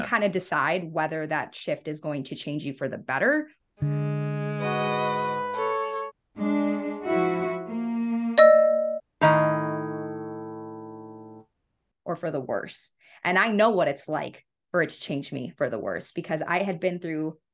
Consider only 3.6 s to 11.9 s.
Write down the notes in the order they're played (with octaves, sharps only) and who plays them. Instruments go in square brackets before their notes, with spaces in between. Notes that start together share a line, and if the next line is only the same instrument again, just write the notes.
[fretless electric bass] D3 [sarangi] G#3
[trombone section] G#2 B4 [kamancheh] F#4 D#5
[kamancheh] A4 C#5
[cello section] G#3 D4
F3 E4 F#4
A#3
[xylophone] D5 D#5 E6
[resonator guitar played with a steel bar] A2 D#3 D#5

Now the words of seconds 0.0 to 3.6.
can kind of decide whether that shift is going to change you for the better